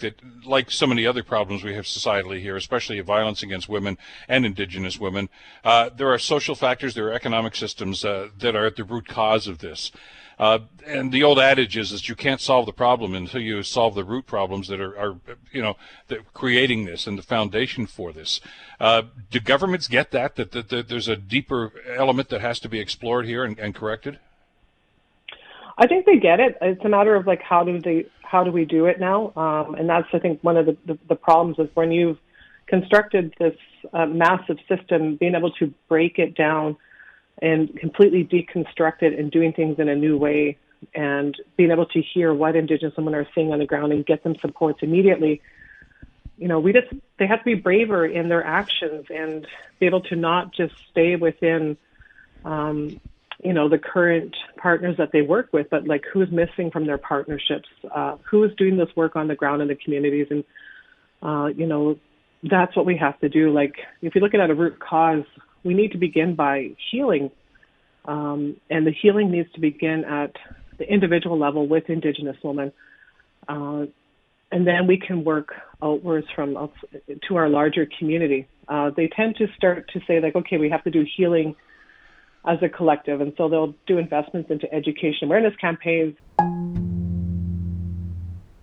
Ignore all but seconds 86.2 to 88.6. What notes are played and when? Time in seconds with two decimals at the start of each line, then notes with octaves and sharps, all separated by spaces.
86.39 F3 G#5
86.75 F2 G#2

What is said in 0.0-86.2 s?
that, like so many other problems we have societally here, especially violence against women and Indigenous women, uh, there are social factors, there are economic systems uh, that are at the root cause of this. Uh, and the old adage is that you can't solve the problem until you solve the root problems that are, are you know, that creating this and the foundation for this. Uh, do governments get that, that, that, that, there's a deeper element that has to be explored here and, and corrected? I think they get it. It's a matter of like how do they how do we do it now? Um, and that's I think one of the, the, the problems is when you've constructed this uh, massive system, being able to break it down and completely deconstructed and doing things in a new way and being able to hear what Indigenous women are seeing on the ground and get them supports immediately. You know, we just they have to be braver in their actions and be able to not just stay within, um, you know, the current partners that they work with, but like who's missing from their partnerships, uh, who is doing this work on the ground in the communities, and uh, you know, that's what we have to do. Like, if you're looking at a root cause, we need to begin by healing um, and the healing needs to begin at the individual level with Indigenous women. Uh, and then we can work outwards from uh, to our larger community. Uh, they tend to start to say like, okay, we have to do healing as a collective, and so they'll do investments into education awareness campaigns,